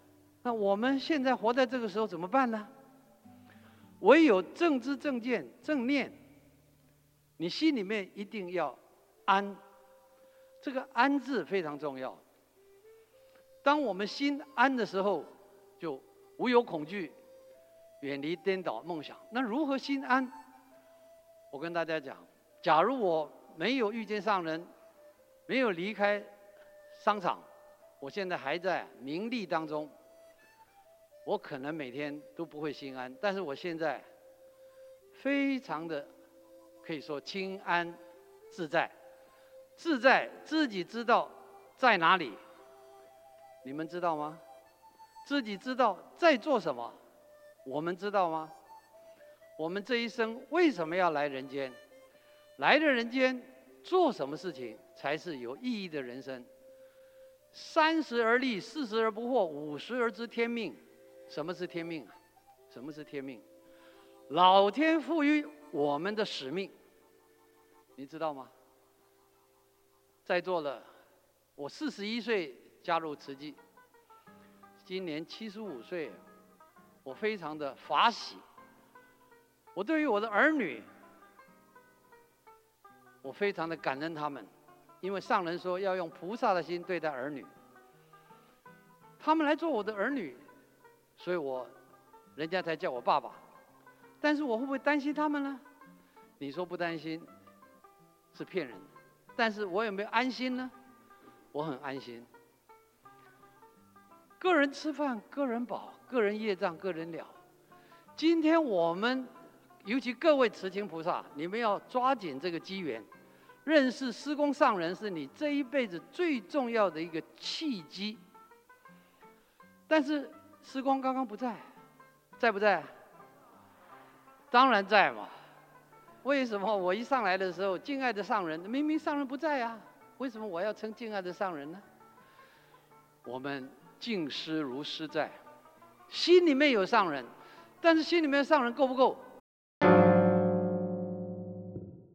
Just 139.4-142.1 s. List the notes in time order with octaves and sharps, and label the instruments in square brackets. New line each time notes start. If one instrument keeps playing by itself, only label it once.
[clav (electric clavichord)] G#2 F3 F#3 D4